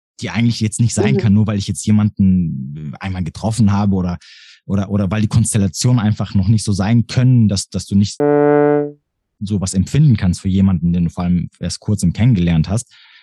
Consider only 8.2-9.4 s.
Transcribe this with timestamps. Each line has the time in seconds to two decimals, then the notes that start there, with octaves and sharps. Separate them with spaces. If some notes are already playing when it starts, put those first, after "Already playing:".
Already playing: D3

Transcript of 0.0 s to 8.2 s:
die eigentlich jetzt nicht sein mhm. kann, nur weil ich jetzt jemanden einmal getroffen habe oder oder, oder weil die Konstellationen einfach noch nicht so sein können, dass, dass du nicht